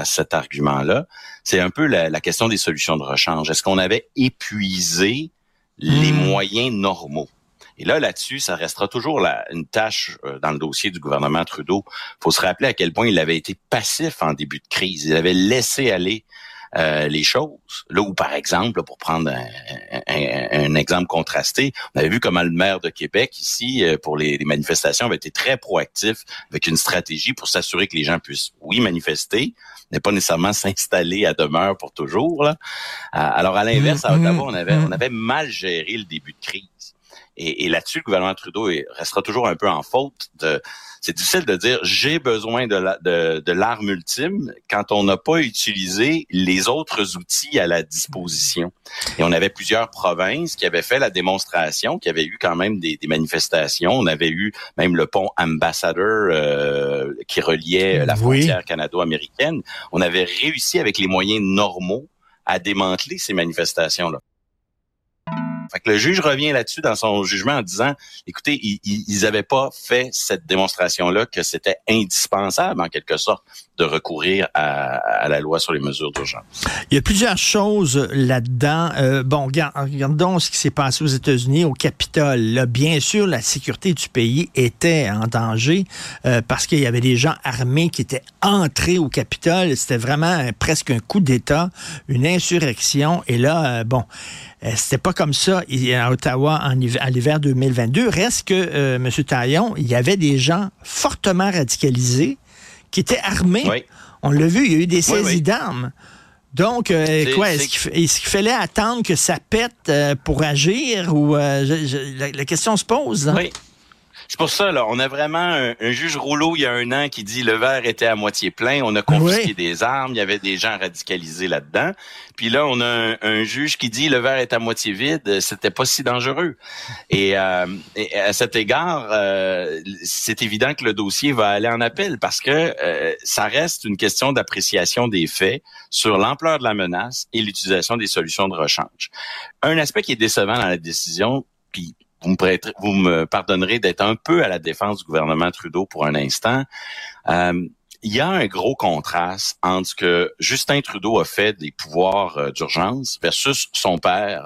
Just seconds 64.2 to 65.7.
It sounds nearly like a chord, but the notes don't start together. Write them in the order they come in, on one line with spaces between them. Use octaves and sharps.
E3 A3 B3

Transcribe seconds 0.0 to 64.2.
cet argument-là. C'est un peu la, question des solutions de rechange. Est-ce qu'on avait épuisé les hmm. moyens normaux? Et là, là-dessus, ça restera toujours la, une tâche euh, dans le dossier du gouvernement Trudeau. Il faut se rappeler à quel point il avait été passif en début de crise. Il avait laissé aller euh, les choses. Là où, par exemple, pour prendre un, exemple contrasté, on avait vu comment le maire de Québec, ici, euh, pour les, manifestations, avait été très proactif avec une stratégie pour s'assurer que les gens puissent, oui, manifester, mais pas nécessairement s'installer à demeure pour toujours. Là. Euh, alors, à l'inverse, à mm-hmm. Ottawa, on avait, on avait mal géré le début de crise. Et, et là-dessus, le gouvernement Trudeau restera toujours un peu en faute de c'est difficile de dire j'ai besoin de, la, de, l'arme ultime quand on n'a pas utilisé les autres outils à la disposition. Et on avait plusieurs provinces qui avaient fait la démonstration, qui avaient eu quand même des, manifestations. On avait eu même le pont Ambassador euh, qui reliait la frontière canado-américaine. On avait réussi avec les moyens normaux à démanteler ces manifestations-là.